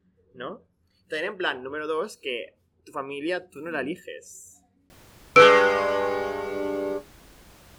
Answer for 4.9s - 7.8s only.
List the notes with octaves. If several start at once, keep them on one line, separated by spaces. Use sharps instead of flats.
G2 G#3 B4 E6 D7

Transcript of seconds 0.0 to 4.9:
¿no? También en plan, número dos, que tu familia tú no la eliges.